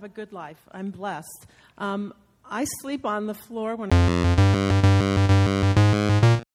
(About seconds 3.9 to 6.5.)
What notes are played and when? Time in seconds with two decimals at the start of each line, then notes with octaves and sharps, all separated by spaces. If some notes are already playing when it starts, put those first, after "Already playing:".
3.92 F2
4.38 G2
4.84 G2
5.30 G2
5.77 G#2
6.23 A#2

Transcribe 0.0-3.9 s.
a good life. I'm blessed. Um, I sleep on the floor when